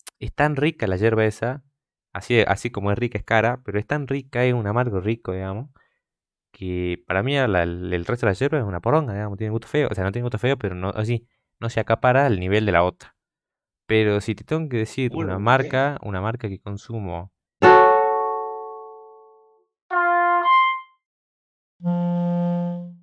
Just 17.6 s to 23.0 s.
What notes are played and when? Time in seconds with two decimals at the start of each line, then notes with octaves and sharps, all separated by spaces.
17.62 F#4 A4 C#5
19.91 F4
20.42 C6
21.83 F3